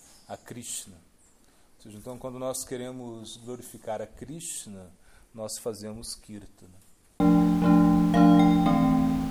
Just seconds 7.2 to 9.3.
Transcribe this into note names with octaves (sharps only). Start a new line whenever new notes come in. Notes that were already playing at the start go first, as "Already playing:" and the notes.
Already playing: F3 A3 D4 G5
F3 A3 D4
F3 A3 D4 F5
G5
E3 A3 C4 G5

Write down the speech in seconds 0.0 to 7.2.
a Krishna. Seja, então, quando nós queremos glorificar a Krishna, nós fazemos Kirtana.